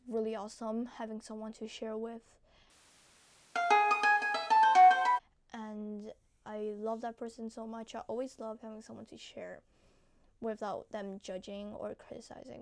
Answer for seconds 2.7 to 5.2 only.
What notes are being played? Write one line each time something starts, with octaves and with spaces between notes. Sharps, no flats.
F5
G#4
D#6
G#5
G#5
E5
A5
C5
F#4
C5
B5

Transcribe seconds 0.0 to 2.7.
really awesome having someone to share with